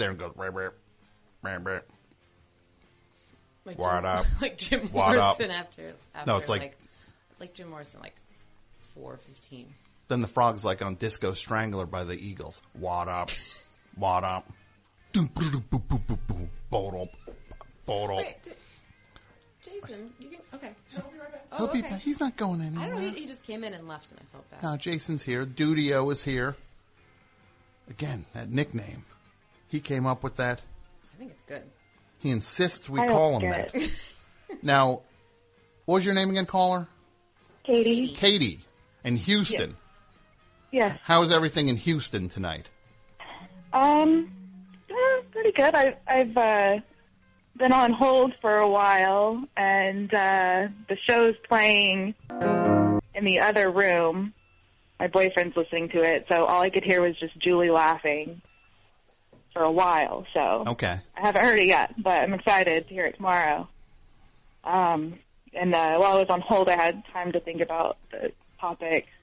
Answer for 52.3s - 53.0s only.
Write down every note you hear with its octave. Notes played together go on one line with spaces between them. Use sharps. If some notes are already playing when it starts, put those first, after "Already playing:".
Already playing: B3 D4 F4
F3 G#3
G#2